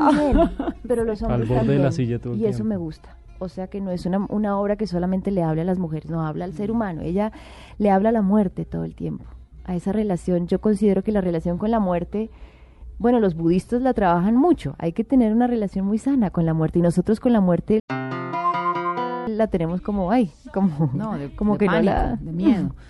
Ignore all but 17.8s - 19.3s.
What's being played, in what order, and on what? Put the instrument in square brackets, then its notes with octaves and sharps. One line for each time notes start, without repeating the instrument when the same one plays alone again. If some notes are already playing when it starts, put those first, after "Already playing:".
[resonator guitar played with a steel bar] C3
F3
[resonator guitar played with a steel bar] F4 [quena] B5
[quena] C6
[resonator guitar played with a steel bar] F3 [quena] B5
[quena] C6
[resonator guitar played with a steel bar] F3 [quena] B5
[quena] C6
[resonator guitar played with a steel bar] B3 [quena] B5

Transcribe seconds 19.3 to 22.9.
la tenemos como, ay, como, No, de, como de que pánico, no la, de miedo.